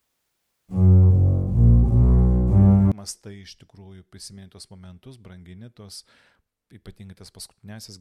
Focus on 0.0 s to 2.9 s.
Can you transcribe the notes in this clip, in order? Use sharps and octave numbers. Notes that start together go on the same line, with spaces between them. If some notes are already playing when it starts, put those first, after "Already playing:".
F#2
F#1
A#1
B1
G2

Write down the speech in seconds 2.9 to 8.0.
mastai iš tikrųjų prisimeni tos momentus, brangini tos, ypatingai tas paskutinėsias